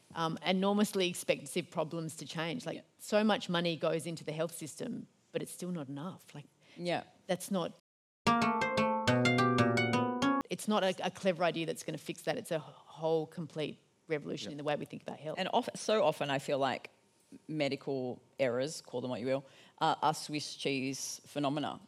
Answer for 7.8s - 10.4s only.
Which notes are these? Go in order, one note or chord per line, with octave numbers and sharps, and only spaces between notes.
A#3
A3
C5
A3
B2
F5
G4
A#2
F#5
B3
C#4